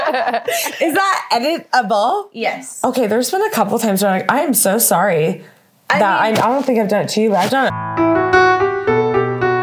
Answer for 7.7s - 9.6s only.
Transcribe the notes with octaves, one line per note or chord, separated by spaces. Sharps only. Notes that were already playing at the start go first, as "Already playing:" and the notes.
Already playing: A2 E3
E4
F#4
F#4
G4
B2 A4
G4
F#4